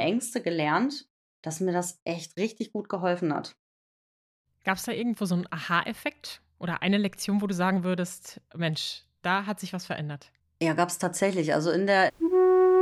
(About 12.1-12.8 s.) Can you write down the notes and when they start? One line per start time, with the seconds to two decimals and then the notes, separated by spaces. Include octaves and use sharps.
12.21 E4
12.30 F#4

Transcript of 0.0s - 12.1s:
Ängste gelernt, dass mir das echt richtig gut geholfen hat. Gab es da irgendwo so einen Aha-Effekt oder eine Lektion, wo du sagen würdest, Mensch, da hat sich was verändert? Ja, gab es tatsächlich. Also in der